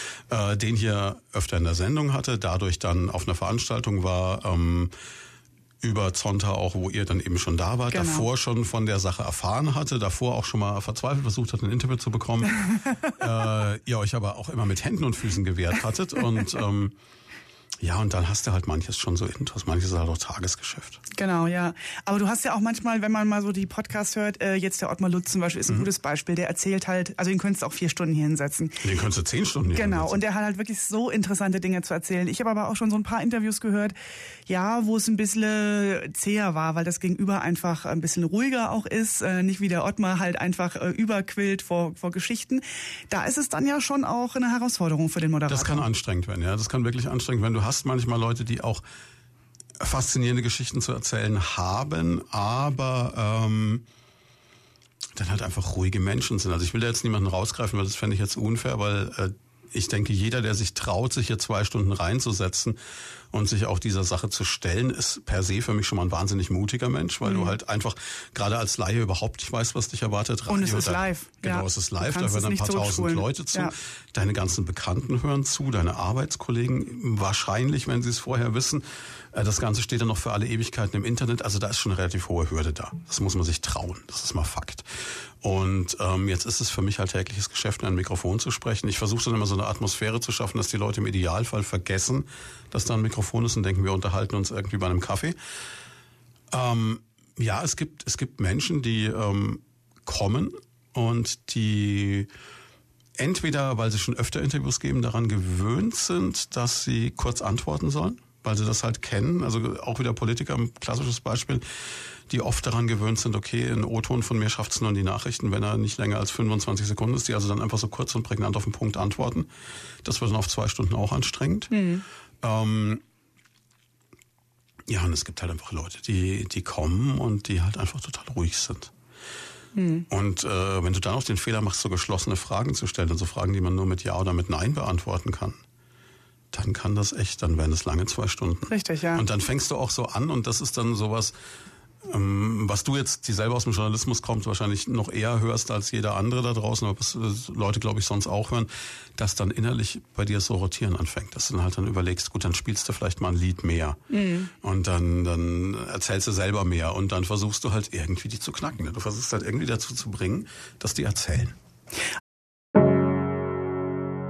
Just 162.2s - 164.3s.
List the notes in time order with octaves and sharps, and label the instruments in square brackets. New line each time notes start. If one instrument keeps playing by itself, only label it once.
[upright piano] F#2 C#3 G#3 C#4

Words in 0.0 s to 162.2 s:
Äh, den hier öfter in der Sendung hatte, dadurch dann auf einer Veranstaltung war, ähm, über Zonta auch, wo ihr dann eben schon da wart, genau. davor schon von der Sache erfahren hatte, davor auch schon mal verzweifelt versucht hat, ein Interview zu bekommen, äh, ihr euch aber auch immer mit Händen und Füßen gewehrt hattet und ähm, ja, und dann hast du halt manches schon so intus, manches ist halt auch Tagesgeschäft. Genau, ja. Aber du hast ja auch manchmal, wenn man mal so die Podcasts hört, äh, jetzt der Ottmar Lutz zum Beispiel ist ein mhm. gutes Beispiel, der erzählt halt, also den könntest du auch vier Stunden hier hinsetzen. Den könntest du zehn Stunden hier Genau, hinsetzen. und der hat halt wirklich so interessante Dinge zu erzählen. Ich habe aber auch schon so ein paar Interviews gehört, ja, wo es ein bisschen zäher war, weil das Gegenüber einfach ein bisschen ruhiger auch ist, äh, nicht wie der Ottmar halt einfach äh, überquillt vor, vor Geschichten. Da ist es dann ja schon auch eine Herausforderung für den Moderator. Das kann anstrengend werden, ja. Das kann wirklich anstrengend werden. Du hast manchmal Leute, die auch faszinierende Geschichten zu erzählen haben, aber ähm, dann halt einfach ruhige Menschen sind. Also ich will da jetzt niemanden rausgreifen, weil das fände ich jetzt unfair, weil äh, ich denke, jeder, der sich traut, sich hier zwei Stunden reinzusetzen und sich auch dieser Sache zu stellen, ist per se für mich schon mal ein wahnsinnig mutiger Mensch, weil mhm. du halt einfach gerade als Laie überhaupt nicht weißt, was dich erwartet. Radio, und es ist live. Genau, ja. es ist live, da hören ein paar tausend Leute zu. Ja. Deine ganzen Bekannten hören zu, deine Arbeitskollegen wahrscheinlich, wenn sie es vorher wissen. Äh, das Ganze steht dann noch für alle Ewigkeiten im Internet, also da ist schon eine relativ hohe Hürde da. Das muss man sich trauen, das ist mal Fakt. Und ähm, jetzt ist es für mich halt tägliches Geschäft, in ein Mikrofon zu sprechen. Ich versuche dann immer so eine Atmosphäre zu schaffen, dass die Leute im Idealfall vergessen, dass da ein Mikrofon ist und denken, wir unterhalten uns irgendwie bei einem Kaffee. Ähm, ja, es gibt, es gibt Menschen, die ähm, kommen und die entweder, weil sie schon öfter Interviews geben, daran gewöhnt sind, dass sie kurz antworten sollen weil sie das halt kennen. Also auch wieder Politiker, ein klassisches Beispiel, die oft daran gewöhnt sind, okay, ein O-Ton von mir schafft es nur in die Nachrichten, wenn er nicht länger als 25 Sekunden ist, die also dann einfach so kurz und prägnant auf den Punkt antworten. Das wird dann auf zwei Stunden auch anstrengend. Mhm. Ähm, ja, und es gibt halt einfach Leute, die, die kommen und die halt einfach total ruhig sind. Mhm. Und äh, wenn du dann auch den Fehler machst, so geschlossene Fragen zu stellen, also Fragen, die man nur mit Ja oder mit Nein beantworten kann, dann kann das echt, dann werden es lange zwei Stunden. Richtig, ja. Und dann fängst du auch so an und das ist dann sowas, ähm, was du jetzt, die selber aus dem Journalismus kommt, wahrscheinlich noch eher hörst als jeder andere da draußen, aber was Leute, glaube ich, sonst auch hören, dass dann innerlich bei dir so rotieren anfängt, dass du dann halt dann überlegst, gut, dann spielst du vielleicht mal ein Lied mehr mhm. und dann, dann erzählst du selber mehr und dann versuchst du halt irgendwie die zu knacken. Du versuchst halt irgendwie dazu zu bringen, dass die erzählen.